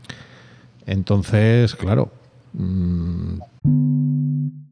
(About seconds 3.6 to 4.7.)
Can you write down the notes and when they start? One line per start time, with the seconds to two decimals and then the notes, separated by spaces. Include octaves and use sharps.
3.65 D3 B3